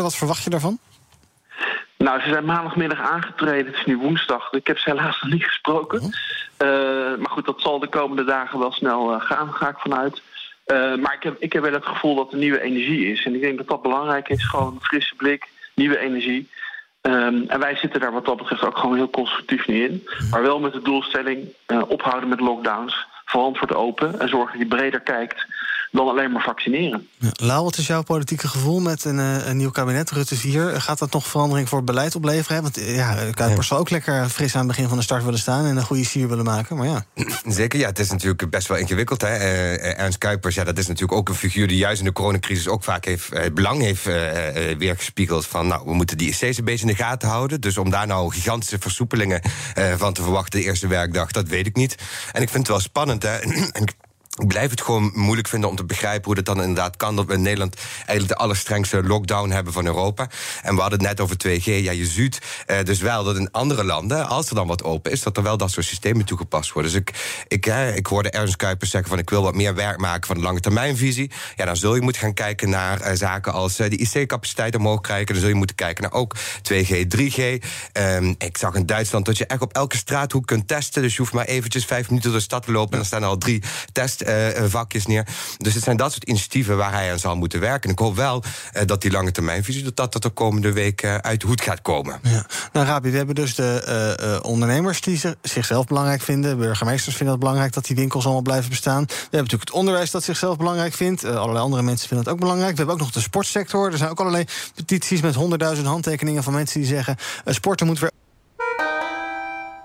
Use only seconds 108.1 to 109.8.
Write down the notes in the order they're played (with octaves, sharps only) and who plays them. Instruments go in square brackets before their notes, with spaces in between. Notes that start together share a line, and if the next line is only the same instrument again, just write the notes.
[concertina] A#4 B4
[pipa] D#4 [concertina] G5
[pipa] E4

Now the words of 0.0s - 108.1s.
Wat verwacht je daarvan? Nou, ze zijn maandagmiddag aangetreden. Het is nu woensdag. Ik heb ze helaas nog niet gesproken. Uh, maar goed, dat zal de komende dagen wel snel uh, gaan, ga ik vanuit. Uh, maar ik heb, ik heb wel het gevoel dat er nieuwe energie is. En ik denk dat dat belangrijk is. Gewoon een frisse blik, nieuwe energie. Um, en wij zitten daar wat dat betreft ook gewoon heel constructief niet in. Maar wel met de doelstelling ophouden met lockdowns. Verantwoord open en zorgen dat je breder kijkt dan alleen maar vaccineren. Ja, Lau, wat is jouw politieke gevoel met een, eh, een, nieuw kabinet, Rutte 4? Gaat dat nog verandering voor het beleid opleveren? Want eh, ja, Kuipers zal ook lekker fris aan het begin van de start willen staan... en een goede sier willen maken, maar ja. Zeker, ja, het is natuurlijk best wel ingewikkeld. Hè? Uh, Ernst Kuipers, ja, dat is natuurlijk ook een figuur... die juist in de coronacrisis ook vaak heeft, het belang heeft uh, weergespiegeld... van, nou, we moeten die steeds een beetje in de gaten houden. Dus om daar nou gigantische versoepelingen van te verwachten... de eerste werkdag, dat weet ik niet. En ik vind het wel spannend, hè... ik blijf het gewoon moeilijk vinden om te begrijpen hoe dat dan inderdaad kan. Dat we in Nederland eigenlijk de allerstrengste lockdown hebben van Europa. En we hadden het net over 2G. Ja, je ziet eh, dus wel dat in andere landen, als er dan wat open is, dat er wel dat soort systemen toegepast worden. Dus ik, ik, eh, ik hoorde Ernst Kuipers zeggen van ik wil wat meer werk maken van de lange termijnvisie. Ja, dan zul je moeten gaan kijken naar eh, zaken als uh, de IC-capaciteit omhoog krijgen. Dan zul je moeten kijken naar ook 2G, 3G. Um, ik zag in Duitsland dat je echt op elke straathoek kunt testen. Dus je hoeft maar eventjes vijf minuten door de stad te lopen en dan staan al drie test uh, vakjes neer. Dus het zijn dat soort initiatieven waar hij aan zal moeten werken. En ik hoop wel uh, dat die lange termijnvisie dat dat de komende week uit de hoed gaat komen. Ja. Nou, Rabi, we hebben dus de ondernemers die zichzelf belangrijk vinden. Burgemeesters vinden het belangrijk dat die winkels allemaal blijven bestaan. We hebben natuurlijk het onderwijs dat zichzelf belangrijk vindt. allerlei andere mensen vinden het ook belangrijk. We hebben ook nog de sportsector. Er zijn ook allerlei petities met honderdduizend handtekeningen van mensen die zeggen: sporten moet weer